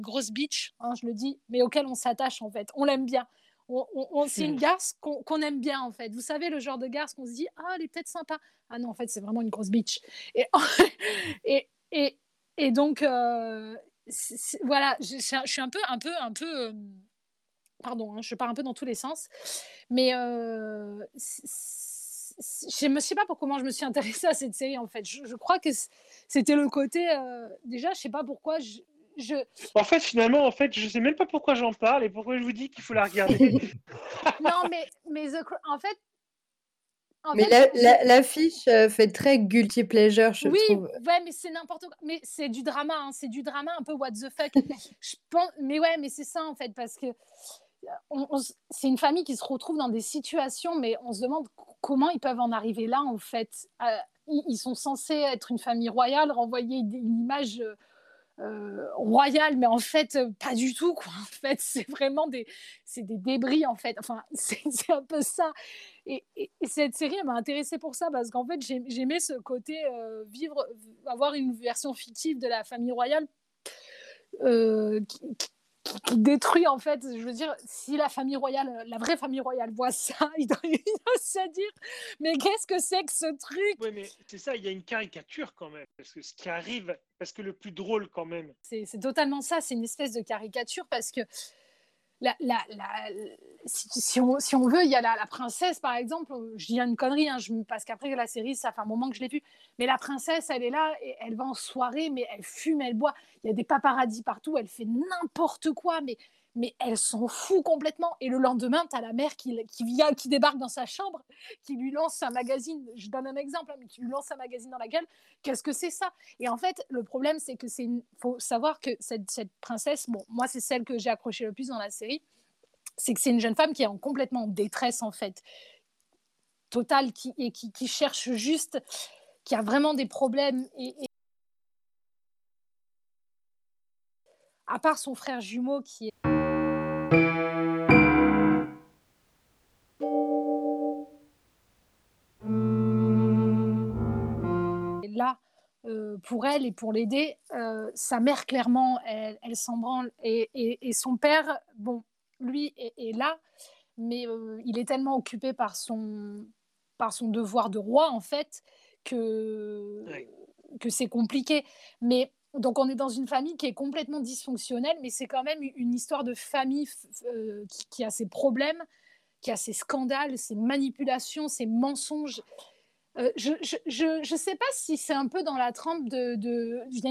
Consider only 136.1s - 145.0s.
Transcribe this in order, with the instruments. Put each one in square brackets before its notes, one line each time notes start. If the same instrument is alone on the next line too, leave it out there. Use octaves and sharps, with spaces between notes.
[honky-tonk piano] D#2
E3 D7
C#2 D#3 B3 D7
[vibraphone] D4 A#4 C#5 D5 G5
[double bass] A#2 A3
A1 D#2
F3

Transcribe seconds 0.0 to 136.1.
grosse bitch, hein, je le dis, mais auquel on s'attache en fait. On l'aime bien c'est une garce qu'on aime bien en fait. Vous savez le genre de garce qu'on se dit ah elle est peut-être sympa. Ah non en fait c'est vraiment une grosse bitch. Et et, et, et donc euh, voilà je, suis un peu un peu un peu euh, pardon hein, je pars un peu dans tous les sens mais euh, je ne sais pas pour comment je me suis intéressée à cette série en fait. Je, je crois que c'était le côté déjà je sais pas pourquoi je, en fait, finalement, en fait, je sais même pas pourquoi j'en parle et pourquoi je vous dis qu'il faut la regarder. non, mais, mais en fait. mais l'affiche euh, fait très guilty pleasure, je oui, trouve. Oui, ouais, mais c'est n'importe quoi. Mais c'est du drama, hein. c'est du drama un peu what the fuck. je pense... Mais ouais, mais c'est ça en fait, parce que c'est une famille qui se retrouve dans des situations, mais on se demande comment ils peuvent en arriver là en fait. Euh, ils, sont censés être une famille royale, renvoyer une image. Euh, euh, royal, mais en fait, euh, pas du tout. Quoi. En fait, c'est vraiment des, des débris, en fait. Enfin, c'est un peu ça. Et, cette série, m'a intéressée pour ça, parce qu'en fait, j'aimais ce côté euh, vivre, avoir une version fictive de la famille royale qui, qui détruit en fait. Je veux dire, si la famille royale, la vraie famille royale voit ça, il doit, se dire mais qu'est-ce que c'est que ce truc? Oui, mais c'est ça, il y a une caricature quand même. Parce que ce qui arrive, parce que le plus drôle quand même. C'est totalement ça, c'est une espèce de caricature parce que si, on, veut, il y a la, princesse, par exemple. Je dis une connerie, hein, parce qu'après la série, ça fait un moment que je l'ai vue. Mais la princesse, elle est là et elle va en soirée, mais elle fume, elle boit. Il y a des paparazzis partout, elle fait n'importe quoi. Mais mais elle s'en fout complètement. Et le lendemain, tu as la mère qui, vient, qui débarque dans sa chambre, qui lui lance un magazine, je donne un exemple, hein, mais qui lui lance un magazine dans la gueule. Qu'est-ce que c'est ça? Et en fait, le problème, c'est que c'est faut savoir que cette, princesse, bon, moi, c'est celle que j'ai accrochée le plus dans la série, c'est que c'est une jeune femme qui est en, complètement en détresse, en fait, totale, qui, et qui cherche juste, qui a vraiment des problèmes. et, à part son frère jumeau qui